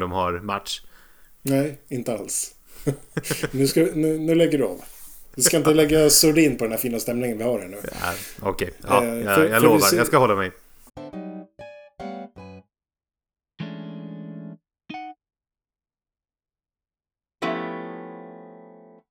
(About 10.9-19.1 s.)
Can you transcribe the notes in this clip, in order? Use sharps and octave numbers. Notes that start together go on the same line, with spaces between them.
D3 B3 D4 C5 E5
F#3 G3 D#4
D5 G#5
G3 A3 B3 C#5 F5 F#5
F#2 B4 G#5
E3 G#3 A3 C#4 D4
D#4 F#5
F3 A3 B3 C#4 E4 G4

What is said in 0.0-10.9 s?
de har match? Nej, inte alls. nu, ska, nu, nu lägger du av. Du ska inte lägga sordin på den här fina stämningen vi har här nu. Ja, Okej, ja, Eh, jag, jag vi lovar. ser- Jag ska hålla mig.